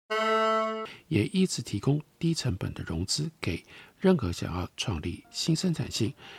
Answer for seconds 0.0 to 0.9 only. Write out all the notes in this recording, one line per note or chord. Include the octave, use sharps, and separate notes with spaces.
A3